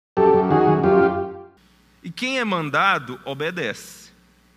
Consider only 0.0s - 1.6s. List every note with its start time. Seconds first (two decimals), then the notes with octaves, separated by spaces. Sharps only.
0.17 F#2 G4 A4
0.34 F#2
0.51 D#3 F#4 G#4
0.67 F#2
0.84 F#2 F4 G4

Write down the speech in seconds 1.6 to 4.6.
E quem é mandado, obedece.